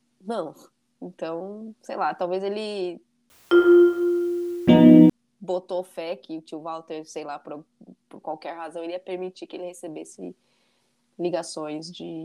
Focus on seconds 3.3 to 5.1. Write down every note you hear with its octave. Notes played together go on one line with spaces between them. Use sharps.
F4
F3 B3 D#4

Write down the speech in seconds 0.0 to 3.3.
Não. Então, sei lá, talvez ele